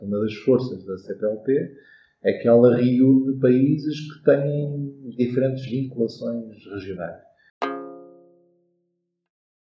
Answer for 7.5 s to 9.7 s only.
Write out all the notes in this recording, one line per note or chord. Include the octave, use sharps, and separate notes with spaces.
C#3 F3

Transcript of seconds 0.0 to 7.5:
Uma das forças da CPLP é que ela reúne países que têm diferentes vinculações regionais.